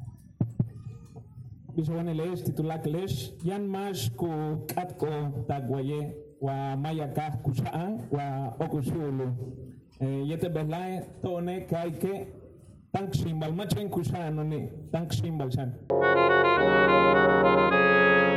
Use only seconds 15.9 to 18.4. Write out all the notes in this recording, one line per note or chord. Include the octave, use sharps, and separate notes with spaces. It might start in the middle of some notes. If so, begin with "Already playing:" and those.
Already playing: F#2 C#3 F3
F#4
F4
F#4
F4
D#2 C#3 F#3 F#4
F4
F#4
F#4
F4
F4
F2 C#3 F#3 C#4 G#4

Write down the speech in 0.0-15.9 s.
Bishwan lesh titulak lesh yan mash ku katko tagwaye wa mayaka kushaan wa okushulu Belai tone kaike tank shimbal ne tank shimbal